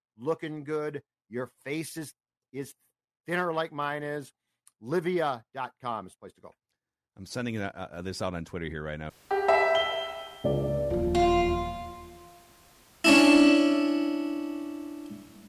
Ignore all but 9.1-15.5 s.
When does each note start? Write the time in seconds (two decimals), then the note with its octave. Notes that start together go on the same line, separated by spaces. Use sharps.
9.31 G4
9.48 E5
9.75 G7
10.44 C#2 D5
10.90 D#1 E2 F3
11.15 F4
13.04 C#4 D4 E4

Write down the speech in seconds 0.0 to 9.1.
looking good. Your face is is thinner like mine is. Livea.com is place to go. I'm sending uh, uh, this out on Twitter here right now.